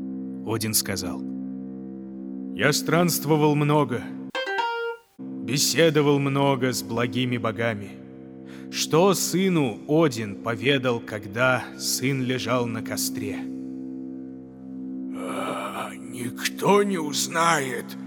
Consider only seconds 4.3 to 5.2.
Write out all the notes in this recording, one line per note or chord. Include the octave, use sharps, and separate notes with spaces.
C5
G4
A#4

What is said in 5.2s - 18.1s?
беседовал много с благими богами. Что сыну Один поведал, когда сын лежал на костре?» а, «Никто не узнает,